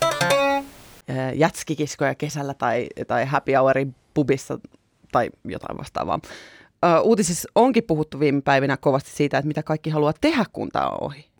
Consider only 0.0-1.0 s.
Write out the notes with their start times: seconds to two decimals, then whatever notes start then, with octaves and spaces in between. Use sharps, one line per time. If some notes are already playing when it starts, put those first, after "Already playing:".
0.02 E4
0.11 D4
0.21 F3
0.30 C#4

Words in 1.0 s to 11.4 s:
jätskikiskoja kesällä tai, tai happy hourin pubissa tai jotain vastaavaa. Äh, uutisissa onkin puhuttu viime päivinä kovasti siitä, että mitä kaikki haluaa tehdä, kun tämä on ohi.